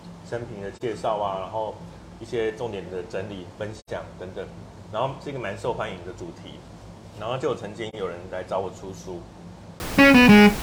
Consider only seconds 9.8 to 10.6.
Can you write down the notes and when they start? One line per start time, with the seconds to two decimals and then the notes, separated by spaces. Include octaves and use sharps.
9.99 C#4
10.14 B3
10.29 G#3